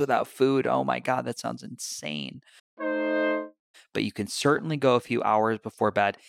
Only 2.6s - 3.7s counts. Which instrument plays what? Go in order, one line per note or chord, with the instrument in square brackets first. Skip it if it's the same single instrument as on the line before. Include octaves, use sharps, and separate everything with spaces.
[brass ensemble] A3 D#4 C5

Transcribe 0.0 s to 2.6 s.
without food. Oh my God, that sounds insane.